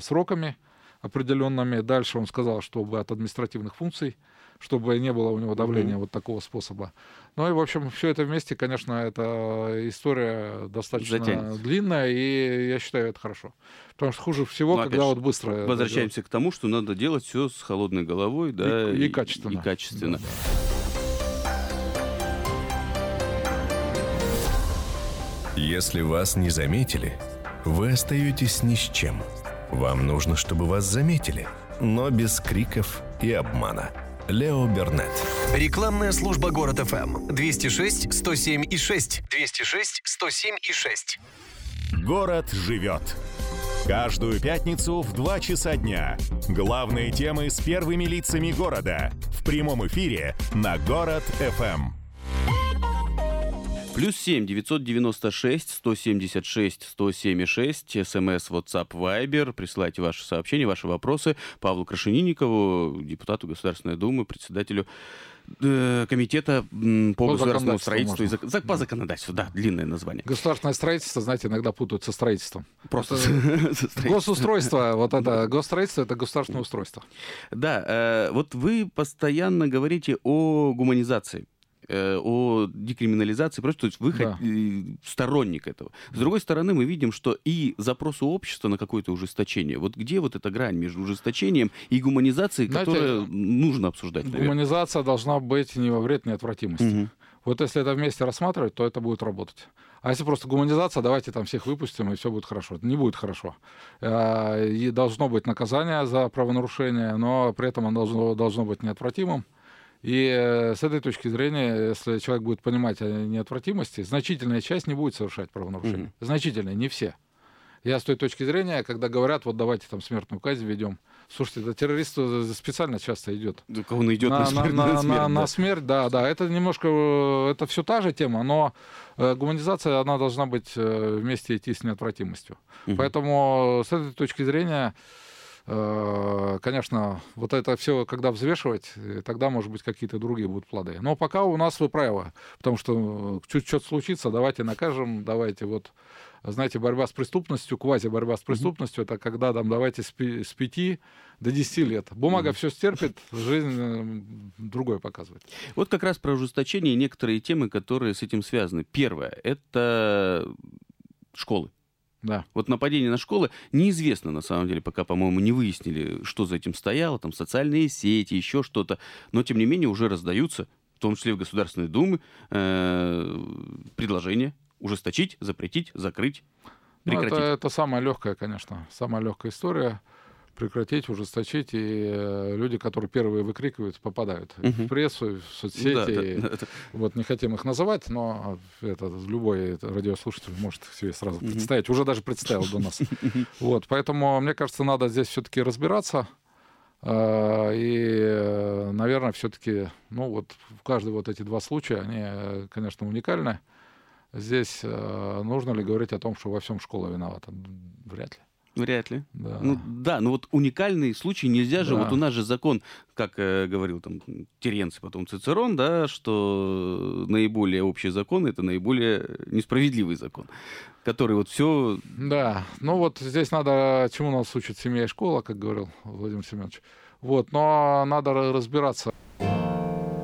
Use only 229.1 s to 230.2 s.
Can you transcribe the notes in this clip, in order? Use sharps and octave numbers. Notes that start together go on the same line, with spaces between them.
D#2 D#3 F3 A4 F5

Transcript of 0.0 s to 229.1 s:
сроками определенными. Дальше он сказал, чтобы от административных функций, чтобы не было у него давления mm-hmm. вот такого способа. Ну и, в общем, все это вместе, конечно, это история достаточно Затянется. длинная, и я считаю, это хорошо. Потому что хуже всего, Но, ну, когда вот быстро... Возвращаемся к тому, что надо делать все с холодной головой, да, и, и качественно. И качественно. Да. Если вас не заметили, вы остаетесь ни с чем. Вам нужно, чтобы вас заметили, но без криков и обмана. Лео Бернет. Рекламная служба «Город ФМ». 206 107 и 6. 206 107 и 6. Город живет. Каждую пятницу в 2 часа дня. Главные темы с первыми лицами города. В прямом эфире на «Город ФМ». Плюс 7 996 176 107 смс, WhatsApp, Viber. Присылайте ваши сообщения, ваши вопросы Павлу Крашенинникову, депутату Государственной Думы, председателю э, комитета по, по государственному строительству и за, по законодательству, да, длинное название. Государственное строительство, знаете, иногда путают со строительством. Просто госустройство, вот это госстроительство, это государственное устройство. Да, э, вот вы постоянно говорите о гуманизации о декриминализации, просто, то есть вы да. Э, сторонник этого. С другой стороны, мы видим, что и запрос у общества на какое-то ужесточение, вот где вот эта грань между ужесточением и гуманизацией, Знаете, которую нужно обсуждать? Наверное. Гуманизация должна быть не во вред, не отвратимости. Угу. Вот если это вместе рассматривать, то это будет работать. А если просто гуманизация, давайте там всех выпустим, и все будет хорошо. Это не будет хорошо. Э, и должно быть наказание за правонарушение, но при этом оно должно, должно быть неотвратимым. И э, с этой точки зрения, если человек будет понимать о неотвратимости, значительная часть не будет совершать правонарушения. Mm-hmm. Значительная, не все. Я с той точки зрения, когда говорят, вот давайте там смертную казнь ведем, слушайте, это террорист специально часто идет. Да он идет на, на, смерть, на, на, смерть, на, да. на смерть, да, да. Это немножко, э, это все та же тема, но э, гуманизация, она должна быть вместе идти с неотвратимостью. Угу. Поэтому с этой точки зрения Э, конечно, вот это все, когда взвешивать, тогда, может быть, какие-то другие будут плоды. Но пока у нас вы правы, потому что чуть что-то случится, давайте накажем, давайте вот, знаете, борьба с преступностью, квази-борьба с преступностью, mm-hmm. это когда там давайте с, с 5 до 10 лет. Бумага mm-hmm. все стерпит, жизнь э, другое показывает. Вот как раз про ужесточение некоторые темы, которые с этим связаны. Первое, это школы. Да. Вот нападение на школы неизвестно, на самом деле, пока, по-моему, не выяснили, что за этим стояло, там социальные сети, еще что-то. Но, тем не менее, уже раздаются, в том числе в Государственной Думе, э, предложения ужесточить, запретить, закрыть, прекратить. Ну, это, это самая легкая, конечно, самая легкая история прекратить, ужесточить, и э, люди, которые первые выкрикивают, попадают угу. в прессу, в соцсети. Да, да, да. Вот не хотим их называть, но это любой радиослушатель может себе сразу угу. представить, уже даже представил до нас. Вот, поэтому, мне кажется, надо здесь все-таки разбираться. Э, и, наверное, все-таки, ну вот, каждый вот эти два случая, они, конечно, уникальны. Здесь э, нужно ли говорить о том, что во всем школа виновата? Вряд ли. Вряд ли. Да. Ну да, но вот уникальный случай нельзя же. Да. Вот у нас же закон, как э, говорил там Теренций, потом Цицерон, да, что наиболее общий закон это наиболее несправедливый закон, который вот все. Да, ну вот здесь надо, чему нас учит семья и школа, как говорил Владимир Семенович. Вот, но надо ра- разбираться,